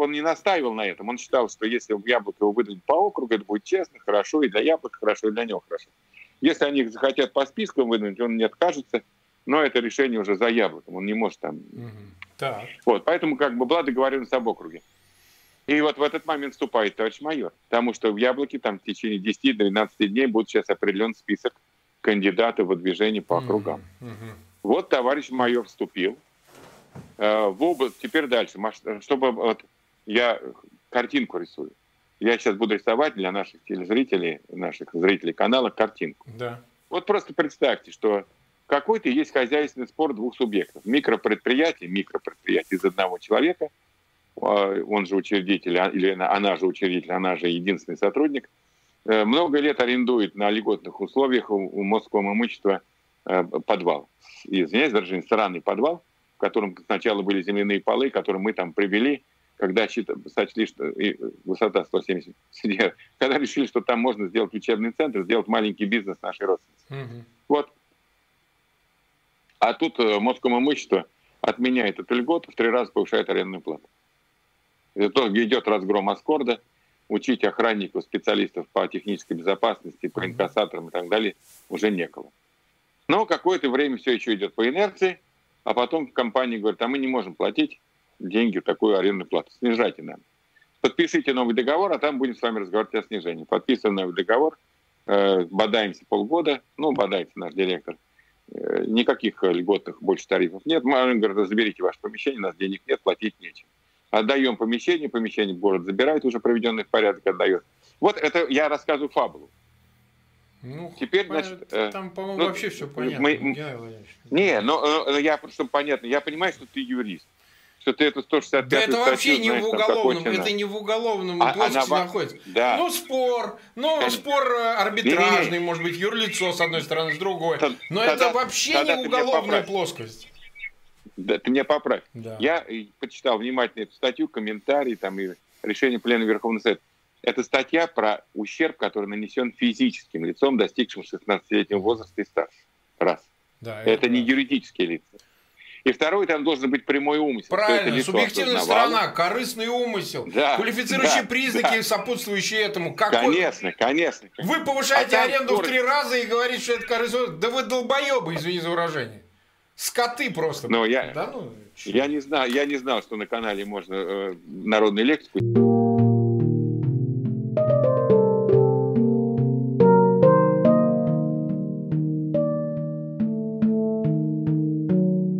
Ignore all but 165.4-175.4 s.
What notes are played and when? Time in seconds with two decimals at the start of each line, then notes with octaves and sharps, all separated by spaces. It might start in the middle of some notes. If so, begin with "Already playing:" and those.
Already playing: A#2 G3
165.56 A#3 G4
165.98 A#2
166.40 D#3
166.83 C3
167.25 A3
167.57 D#5
167.68 C3 D5
167.84 C5
167.97 A#4
168.10 G3 A4
168.49 G4
168.53 C3 A4
168.96 A#3
169.38 C3
169.80 F#3 A#4
170.23 D#3 C5
170.65 A#3 D#5
171.07 D#3
171.49 G3
171.92 D#3
172.34 A#3 D5
172.77 D#3
173.20 A3
173.62 A3
174.04 D#3
174.47 D#3
174.89 F#3